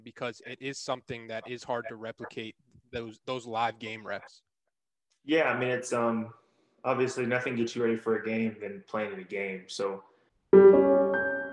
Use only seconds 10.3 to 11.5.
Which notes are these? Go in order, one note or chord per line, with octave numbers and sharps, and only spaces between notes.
G3
C#4
G6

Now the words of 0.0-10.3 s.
Because it is something that is hard to replicate those those live game reps. Yeah, I mean it's um obviously nothing gets you ready for a game than playing in a game, so